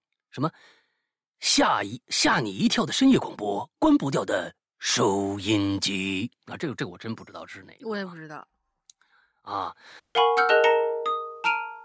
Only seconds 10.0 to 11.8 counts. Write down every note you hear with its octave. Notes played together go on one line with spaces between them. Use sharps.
A#4 F5 F#5 G#5 B5 C#6
F#5 E6 F6 G6 C#7
G#4 A#4 D#5 A5 F#6
A#4 A5 A#5 A#6 C#7 E7
D#6
A5 A#5 F6 D7 D#7 F7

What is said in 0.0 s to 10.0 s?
什么？吓一吓你一跳的深夜广播，关不掉的收音机啊！这个这个我真不知道是哪个，我也不知道。啊，